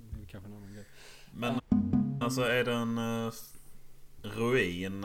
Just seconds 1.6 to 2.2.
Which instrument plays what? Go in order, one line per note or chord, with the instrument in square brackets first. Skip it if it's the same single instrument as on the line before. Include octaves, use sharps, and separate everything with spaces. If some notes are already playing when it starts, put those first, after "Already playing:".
[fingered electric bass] F#2 G#3 B3
C#3 G#3 B3